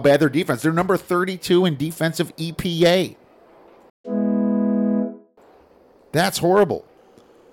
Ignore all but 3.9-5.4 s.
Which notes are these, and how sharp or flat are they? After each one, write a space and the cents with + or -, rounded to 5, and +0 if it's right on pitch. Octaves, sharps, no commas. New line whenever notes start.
G#3 +0 B3 +0 E4 +0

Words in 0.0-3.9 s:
bad their defense. They're number 32 in defensive EPA.